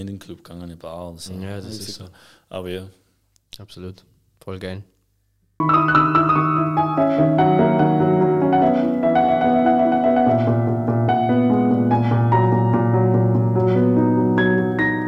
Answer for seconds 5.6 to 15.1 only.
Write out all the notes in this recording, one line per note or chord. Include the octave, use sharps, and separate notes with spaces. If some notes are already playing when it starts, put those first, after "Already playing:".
Already playing: D#3 E4 B5 C#6
E6
E4 D#6
F#6
D#3 E6
E4 E6
D#6
D#3 C#6
E4
E4 G#5
C#4 E5
D#3 E5
F#3 F#5
A#3 E5
D#3 F#5
F#3
F#3
C#4
F#5
B3 E5
E4
E3 E5
F#5
E3 E5
B3 F#5
E5
E4 F#5
E5
E4
F#5
B3 E5
F#5
A#2 E5
A#2
A#2
A#2
A#2 F#5
B3
G#3
A#2
A#2 G#5
A#2
F#3 A#5
A#2
A#2
F#3
A#2
A#2
F#3
B3
D#4
F#3
F#3 G#6
F#3
D#4 A#6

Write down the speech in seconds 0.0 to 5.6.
in den Club, gehe in eine Bar oder so. Ja, das ist so. Aber ja, Absolut. Voll geil.